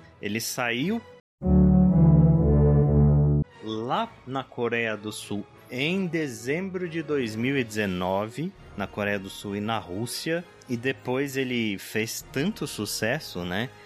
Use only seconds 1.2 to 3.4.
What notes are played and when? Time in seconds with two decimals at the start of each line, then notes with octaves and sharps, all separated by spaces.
1.44 D2 F#3
1.91 D2 E3
2.38 D2 D3
2.85 D2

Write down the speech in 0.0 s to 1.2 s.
Ele saiu